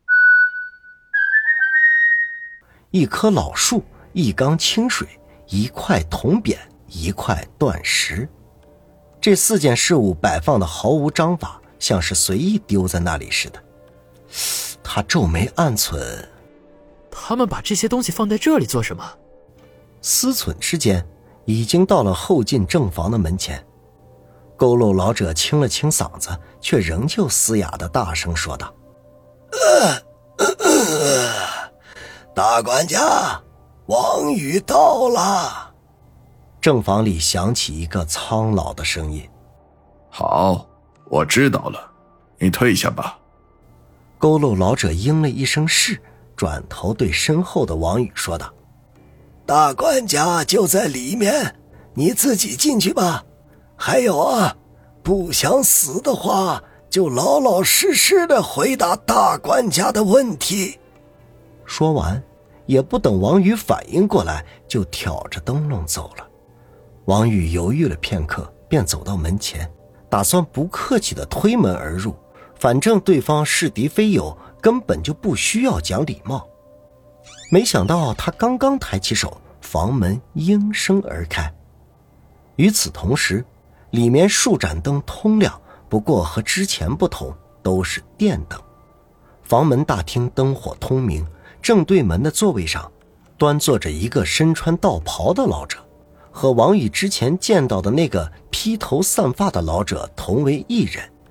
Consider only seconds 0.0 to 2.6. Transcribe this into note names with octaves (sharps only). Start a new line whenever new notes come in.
F#6
G#6
G6
A6
A#6
G6
A#6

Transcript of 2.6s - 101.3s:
一棵老树，一缸清水，一块铜匾，一块断石。这四件事物摆放的毫无章法，像是随意丢在那里似的。他皱眉暗忖：他们把这些东西放在这里做什么？思忖之间，已经到了后进正房的门前。佝偻老者清了清嗓子，却仍旧嘶哑的大声说道：“大管家，王宇到了。”正房里响起一个苍老的声音：“好，我知道了，你退下吧。”佝偻老者应了一声“是”，转头对身后的王宇说道：“大管家就在里面，你自己进去吧。”还有啊，不想死的话，就老老实实的回答大管家的问题。说完，也不等王宇反应过来，就挑着灯笼走了。王宇犹豫了片刻，便走到门前，打算不客气的推门而入。反正对方是敌非友，根本就不需要讲礼貌。没想到他刚刚抬起手，房门应声而开。与此同时，里面数盏灯通亮，不过和之前不同，都是电灯。房门大厅灯火通明，正对门的座位上，端坐着一个身穿道袍的老者，和王宇之前见到的那个披头散发的老者同为一人，